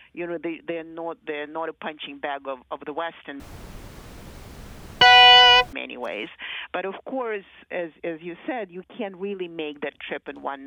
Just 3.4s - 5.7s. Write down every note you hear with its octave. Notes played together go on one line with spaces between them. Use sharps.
B4 F#5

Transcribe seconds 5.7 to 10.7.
many ways. But of course, as as you said, you can't really make that trip in one